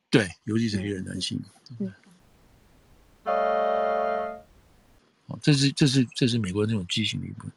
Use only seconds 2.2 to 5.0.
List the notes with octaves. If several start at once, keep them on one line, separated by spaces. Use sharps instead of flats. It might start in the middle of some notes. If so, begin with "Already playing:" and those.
G3 A3 C#5 D#5 F5